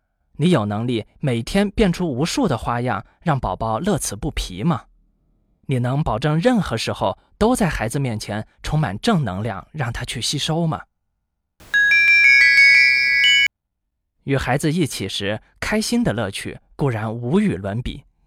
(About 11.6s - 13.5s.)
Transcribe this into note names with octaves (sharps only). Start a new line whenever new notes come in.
G#6
D7
D7
C#7
B6
C#7
D7
F#7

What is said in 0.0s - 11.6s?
你有能力每天变出无数的花样，让宝宝乐此不疲吗？你能保证任何时候都在孩子面前充满正能量，让他去吸收吗？